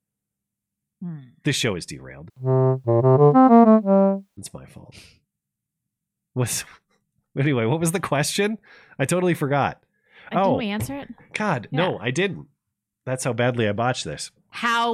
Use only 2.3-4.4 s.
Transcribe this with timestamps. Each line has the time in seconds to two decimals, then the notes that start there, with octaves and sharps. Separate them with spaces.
2.39 C3
2.87 A#2
3.02 C3
3.18 D3
3.34 C4
3.49 A#3
3.65 A3
3.81 G3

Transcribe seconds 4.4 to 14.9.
It's my fault. Was anyway. What was the question? I totally forgot. Uh, Didn't Oh we answer it? God, no, I didn't. That's how badly I botched this. How